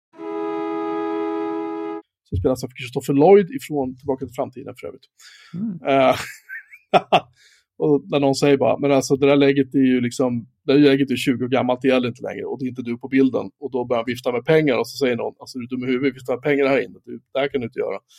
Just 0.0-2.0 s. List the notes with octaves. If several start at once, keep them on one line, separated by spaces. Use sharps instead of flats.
E4 G#4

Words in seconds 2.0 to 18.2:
som spelas av Christopher Lloyd ifrån Tillbaka till framtiden för övrigt. Mm. Och när någon säger bara, men alltså det där lägget är ju liksom, det där lägget är 20 år gammalt, det gäller inte längre och det är inte du på bilden. Och då börjar han vifta med pengar och så säger någon, alltså du är dum i huvudet, vifta med pengar här inne, du, det här kan du inte göra.